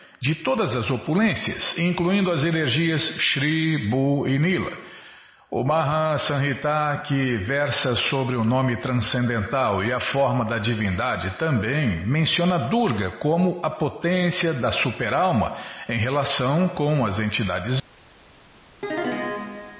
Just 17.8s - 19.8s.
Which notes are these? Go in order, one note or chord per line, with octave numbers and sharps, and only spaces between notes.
G#4
D#4
F4
B3
G#3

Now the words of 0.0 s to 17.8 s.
de todas as opulências, incluindo as energias Shri, Bu e Nila o Maha Sanhita, que versa sobre o nome transcendental e a forma da divindade, também menciona Durga como a potência da superalma em relação com as entidades